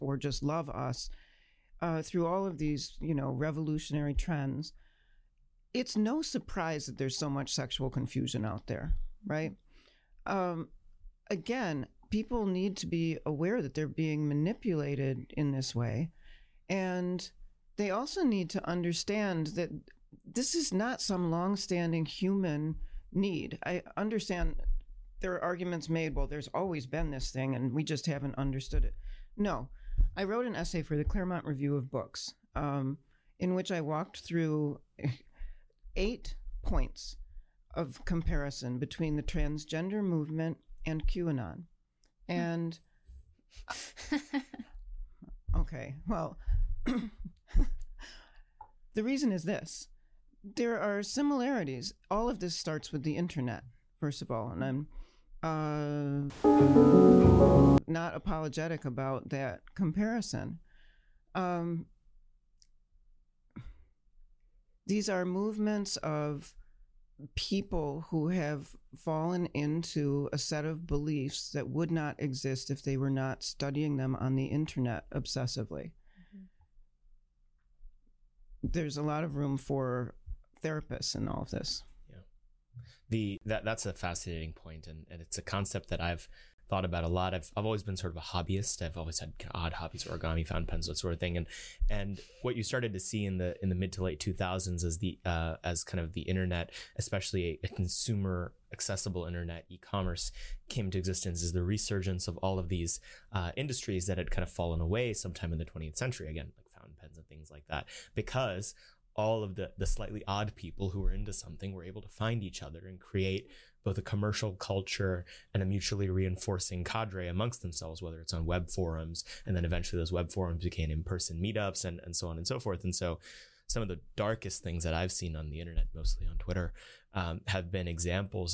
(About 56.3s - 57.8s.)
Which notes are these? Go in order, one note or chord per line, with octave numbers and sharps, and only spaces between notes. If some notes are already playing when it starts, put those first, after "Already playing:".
D4 G#4
C#3 G#4
B3 A4
F#3
B3
C#2
G#3 C#5
B4
C#3 C#5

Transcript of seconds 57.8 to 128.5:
not apologetic about that comparison. Um, these are movements of people who have fallen into a set of beliefs that would not exist if they were not studying them on the internet obsessively. Mm-hmm. There's a lot of room for therapists in all of this. Yeah, the that that's a fascinating point, and and it's a concept that I've thought about a lot. I've I've always been sort of a hobbyist. I've always had odd hobbies, origami, fountain pens, that sort of thing. And and what you started to see in the in the mid to late two thousands as the uh, as kind of the internet, especially a, a consumer accessible internet e-commerce came into existence is the resurgence of all of these uh, industries that had kind of fallen away sometime in the 20th century again like fountain pens and things like that because all of the the slightly odd people who were into something were able to find each other and create both a commercial culture and a mutually reinforcing cadre amongst themselves, whether it's on web forums, and then eventually those web forums became in-person meetups and, and so on and so forth. And so some of the darkest things that I've seen on the internet, mostly on Twitter, um, have been examples